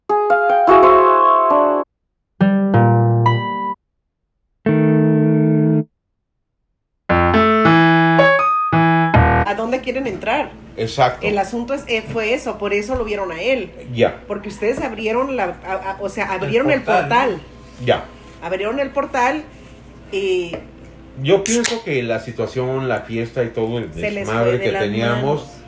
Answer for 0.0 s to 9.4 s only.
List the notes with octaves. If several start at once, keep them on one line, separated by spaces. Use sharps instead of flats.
G#4
F5
G5
E4 F#4 G#4 E5
E4 C5 C#5
D4
G3
A#2
B5
D#3 A3
F2
A3
E3
C#5
D#6
E3
D#1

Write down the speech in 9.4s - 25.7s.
¿a dónde quieren entrar? Exacto. El asunto es, eh, fue eso, por eso lo vieron a él. Ya, Porque ustedes abrieron la, a- a- o sea, abrieron el portal, portal. ya. Abrieron el portal y Yo pienso que la situación, la fiesta y todo el desmadre que teníamos, manos.